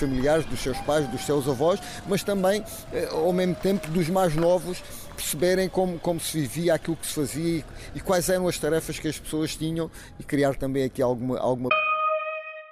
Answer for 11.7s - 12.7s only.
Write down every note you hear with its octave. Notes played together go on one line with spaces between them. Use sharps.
D#5